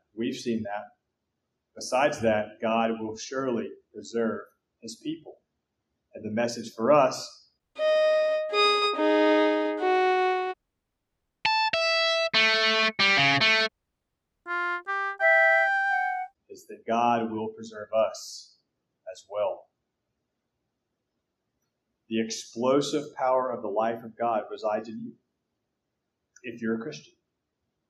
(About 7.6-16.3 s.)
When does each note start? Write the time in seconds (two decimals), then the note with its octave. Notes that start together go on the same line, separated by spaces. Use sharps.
7.78 D#5
8.51 G#4 D#6
8.96 D#4 G#4
9.80 F#4
11.46 A5
11.74 E5
12.34 A3
13.00 G3
13.17 C#3
13.41 A3
14.48 F4
14.88 G4
15.21 E5 G5
15.90 F#5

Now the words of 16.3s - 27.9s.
is that God will preserve us as well. The explosive power of the life of God resides in you if you're a Christian.